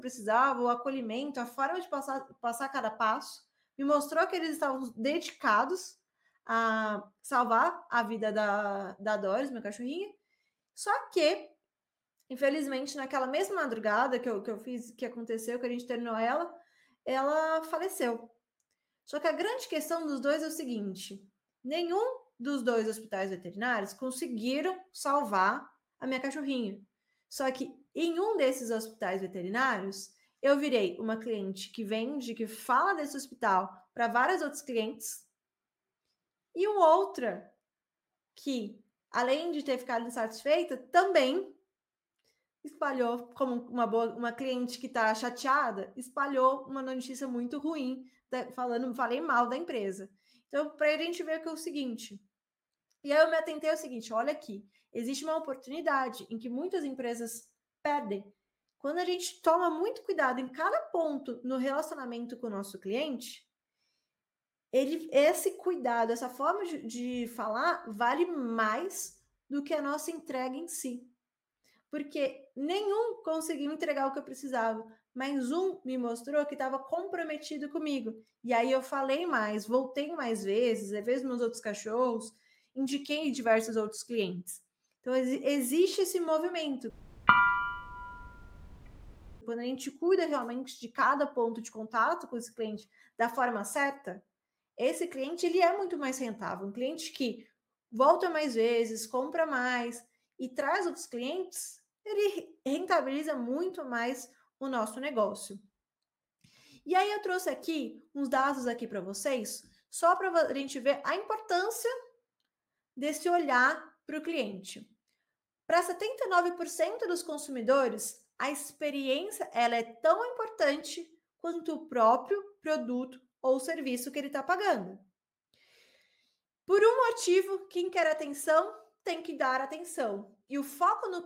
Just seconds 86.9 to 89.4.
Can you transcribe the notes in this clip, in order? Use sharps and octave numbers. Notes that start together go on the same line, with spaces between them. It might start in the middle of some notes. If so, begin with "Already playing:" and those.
B5 D6 F6